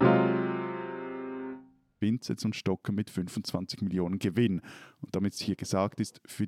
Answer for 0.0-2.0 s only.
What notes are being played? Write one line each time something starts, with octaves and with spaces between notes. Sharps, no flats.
C3 F#3 G#3 F4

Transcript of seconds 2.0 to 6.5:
Vinzenz und Stocker mit 25 Millionen Gewinn. Und damit es hier gesagt ist, für